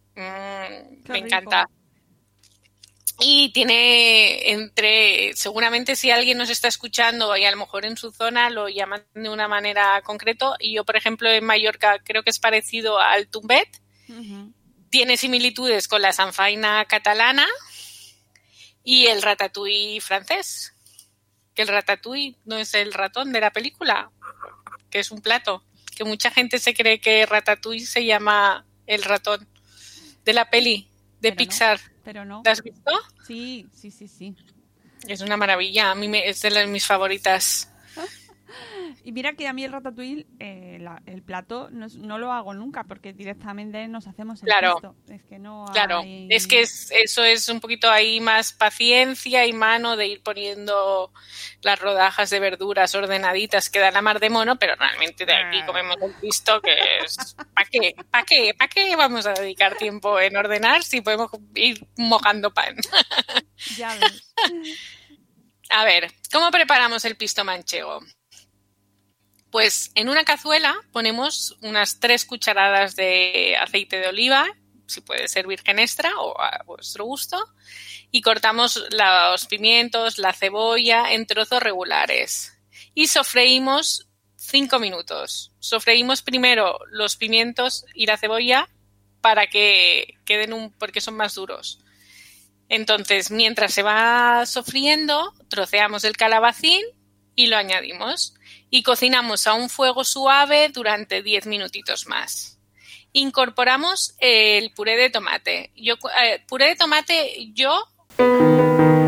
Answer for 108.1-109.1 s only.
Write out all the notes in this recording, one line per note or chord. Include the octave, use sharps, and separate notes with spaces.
B3
D#3
B3
D#3